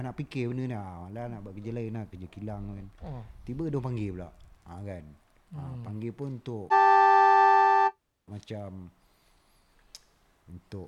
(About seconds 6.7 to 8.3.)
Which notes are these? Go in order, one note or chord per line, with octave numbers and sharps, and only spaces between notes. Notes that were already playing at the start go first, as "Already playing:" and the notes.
G4 A5